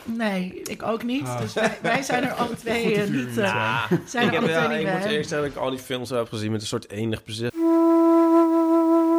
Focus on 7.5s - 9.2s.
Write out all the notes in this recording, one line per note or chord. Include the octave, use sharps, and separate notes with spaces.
E4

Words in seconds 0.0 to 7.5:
Nee, ik ook niet. Dus wij, wij zijn er alle twee eh, niet, eh, zijn ik er heb, alle ja, twee niet ik moet eerst zeggen dat ik al die films heb gezien met een soort enig plezier.